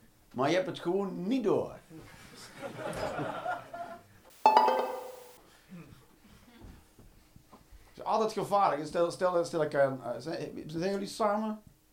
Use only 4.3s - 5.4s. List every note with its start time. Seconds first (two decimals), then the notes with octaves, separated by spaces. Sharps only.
4.46 A5
4.57 B5
4.68 C5
4.79 B4